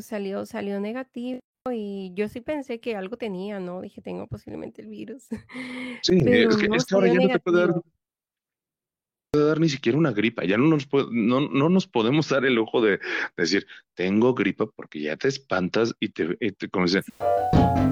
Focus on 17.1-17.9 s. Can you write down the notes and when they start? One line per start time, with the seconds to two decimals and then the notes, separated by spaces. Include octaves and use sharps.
17.20 B4 D5 F5
17.37 F#5
17.53 F2 B2 D#3 C#5 F5 G#5
17.75 G1 G2 C4 E5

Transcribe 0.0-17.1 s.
salió, salió negativo y yo sí pensé que algo tenía, ¿no? Dije, tengo posiblemente el virus. Sí, Pero es que, no es que ahora ya no te puede dar puede ni siquiera una gripa, ya no nos, no, no nos podemos dar el ojo de, decir, tengo gripa porque ya te espantas y te, como